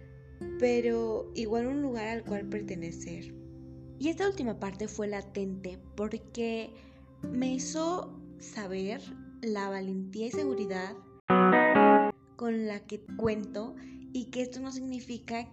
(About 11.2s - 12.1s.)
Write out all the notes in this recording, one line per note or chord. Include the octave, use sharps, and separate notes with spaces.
F#3 B3
B3 D#4
G#3 C#4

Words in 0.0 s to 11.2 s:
pero igual un lugar al cual pertenecer. Y esta última parte fue latente porque me hizo saber la valentía y seguridad